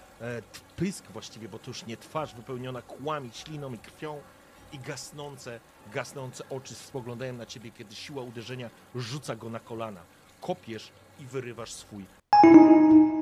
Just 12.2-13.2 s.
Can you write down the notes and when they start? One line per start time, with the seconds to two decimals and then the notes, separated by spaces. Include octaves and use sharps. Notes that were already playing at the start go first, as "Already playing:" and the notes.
12.33 G#5
12.44 E4
12.54 D#4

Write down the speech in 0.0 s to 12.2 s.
e, pysk właściwie, bo to już nie twarz wypełniona kłami, śliną i krwią i gasnące, gasnące oczy spoglądają na ciebie, kiedy siła uderzenia rzuca go na kolana. Kopiesz i wyrywasz swój